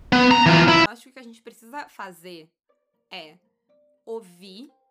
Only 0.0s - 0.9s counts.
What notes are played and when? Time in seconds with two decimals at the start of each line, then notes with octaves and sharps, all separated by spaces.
0.13 B3
0.31 A#5
0.46 E3 F4
0.68 E4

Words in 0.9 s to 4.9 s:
acho que o que a gente precisa fazer é ouvir